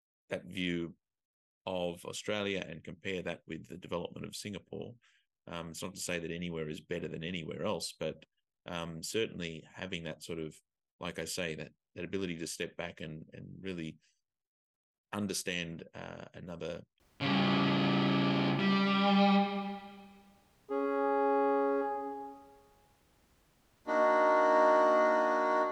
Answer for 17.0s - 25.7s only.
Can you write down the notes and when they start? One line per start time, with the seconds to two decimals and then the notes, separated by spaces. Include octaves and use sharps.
17.21 C#3 G3
18.59 G3
20.70 C#4 G#4
23.87 A#3 D4 D#4 F#4